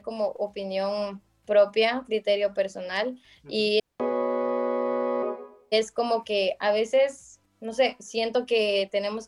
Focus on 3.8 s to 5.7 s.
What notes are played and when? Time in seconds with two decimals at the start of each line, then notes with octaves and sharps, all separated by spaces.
4.00 B3 F#4 G#4 B4 C#5 D#5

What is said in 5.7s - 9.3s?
es como que a veces, no sé, siento que tenemos